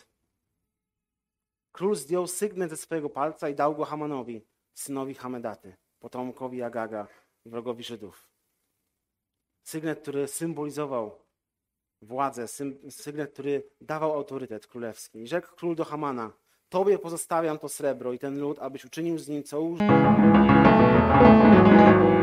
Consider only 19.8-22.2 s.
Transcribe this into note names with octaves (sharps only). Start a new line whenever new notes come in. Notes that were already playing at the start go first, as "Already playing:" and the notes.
Already playing: G#3
C#3 E3
A1 G#3
G#2 E3
C#2
C#3 E3
B1 A3
B2
E1
D2 C#3
B3
A1 A3
G#2 E3 G#3
A1 F#3
G#3
G#2 E3
G#3
G#1 F#3
E3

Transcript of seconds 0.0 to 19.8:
Król zdjął sygnet ze swojego palca i dał go Hamanowi, synowi Hamedaty, potomkowi Agaga, wrogowi Żydów. Sygnet, który symbolizował władzę, sygnet, który dawał autorytet królewski. I rzekł król do Hamana, Tobie pozostawiam to srebro i ten lud, abyś uczynił z nim, co,